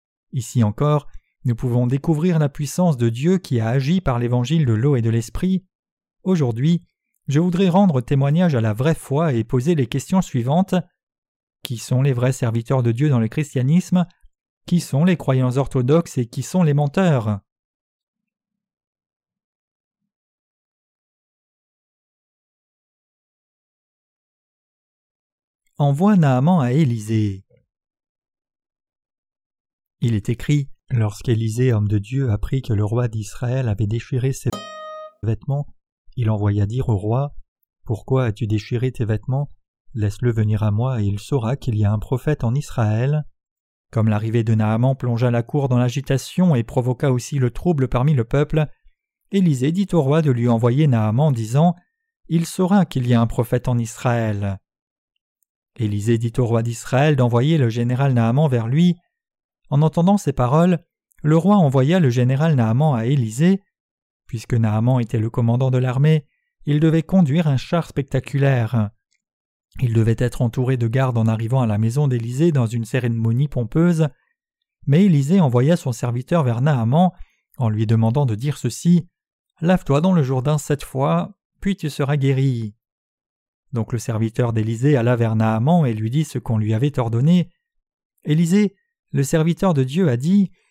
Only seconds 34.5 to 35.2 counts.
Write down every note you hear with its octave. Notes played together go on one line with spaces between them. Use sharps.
D#5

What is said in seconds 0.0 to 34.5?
Ici encore, nous pouvons découvrir la puissance de Dieu qui a agi par l'évangile de l'eau et de l'esprit. Aujourd'hui, je voudrais rendre témoignage à la vraie foi et poser les questions suivantes. Qui sont les vrais serviteurs de Dieu dans le christianisme? Qui sont les croyants orthodoxes et qui sont les menteurs? Envoie Naaman à Élisée. Il est écrit Lorsqu'Élisée, homme de Dieu, apprit que le roi d'Israël avait déchiré ses